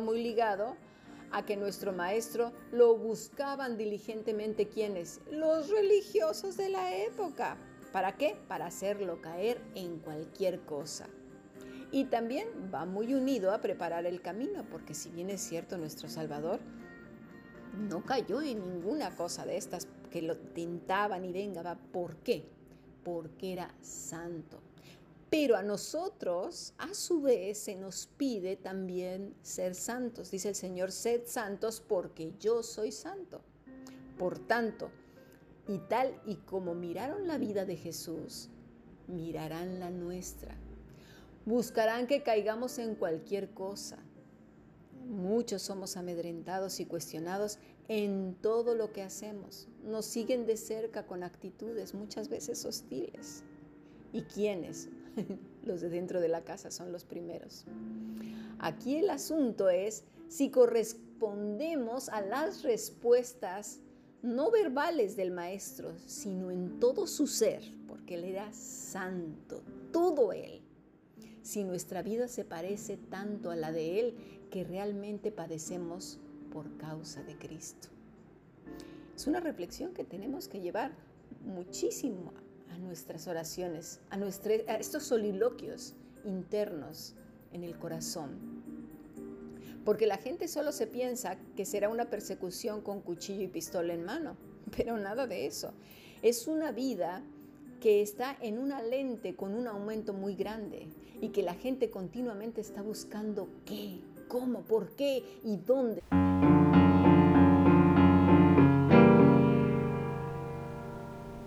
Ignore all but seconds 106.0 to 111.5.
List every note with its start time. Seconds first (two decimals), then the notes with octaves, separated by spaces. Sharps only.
106.12 F#2
106.42 D3 F3
106.73 F#2
107.04 D3 F3
107.35 F#2
107.65 D3 F3
107.96 F#2
108.28 D3 F3
108.58 C#3
108.89 E3 G3 A#3
109.19 C#3